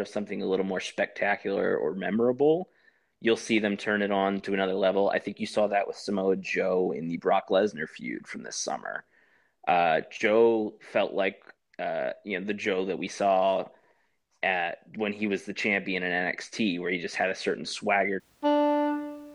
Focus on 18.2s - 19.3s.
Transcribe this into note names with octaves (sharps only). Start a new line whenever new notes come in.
D4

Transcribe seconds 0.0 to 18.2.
of something a little more spectacular or memorable, you'll see them turn it on to another level. I think you saw that with Samoa Joe in the Brock Lesnar feud from this summer. Uh, Joe felt like uh, you know the Joe that we saw at when he was the champion in NXT, where he just had a certain swagger